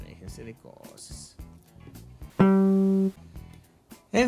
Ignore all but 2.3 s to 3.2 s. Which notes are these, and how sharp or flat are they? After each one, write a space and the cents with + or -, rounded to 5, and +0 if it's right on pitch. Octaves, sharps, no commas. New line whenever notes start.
G3 -25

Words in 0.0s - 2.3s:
déjense de cosas.